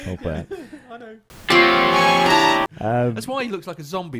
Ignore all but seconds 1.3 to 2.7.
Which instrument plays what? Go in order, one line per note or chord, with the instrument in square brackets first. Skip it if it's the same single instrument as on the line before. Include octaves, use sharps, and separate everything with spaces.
[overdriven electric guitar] F3 C4 [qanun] F4 F#5 [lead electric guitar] G4 C#5
[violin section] G#5 C#6
[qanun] D4 E4 [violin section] A5 A#5